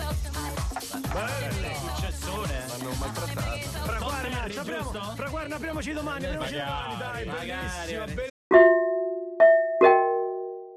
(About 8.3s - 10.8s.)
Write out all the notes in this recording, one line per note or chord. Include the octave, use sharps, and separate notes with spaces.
F4 F#4 E5
E5
F#4 A#4 D#5 G5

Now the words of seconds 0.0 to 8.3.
Successone. L'hanno maltrattata. Fra ci apriamo- fra guarda, apriamoci domani, apriamoci domani, dai, Magari, bellissima, bellissima.